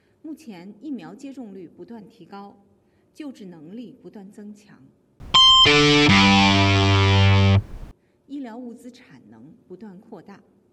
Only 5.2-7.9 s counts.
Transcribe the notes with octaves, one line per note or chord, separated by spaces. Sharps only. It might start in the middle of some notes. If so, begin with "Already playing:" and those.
C6
D3 A4
G2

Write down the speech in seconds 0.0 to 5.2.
：“目前疫苗接种率不断提高，救治能力不断增强。”